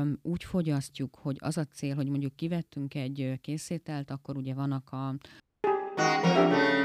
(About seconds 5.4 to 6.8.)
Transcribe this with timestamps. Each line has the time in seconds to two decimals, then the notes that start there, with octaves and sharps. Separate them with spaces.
5.64 G4 G#4
5.97 D#3 G#3 F#4
6.23 F2 F3 A#4
6.36 D4 G4 E5
6.50 C#3 A3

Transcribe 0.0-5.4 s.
úgy fogyasztjuk, hogy az a cél, hogy mondjuk kivettünk egy készételt, akkor ugye vannak a,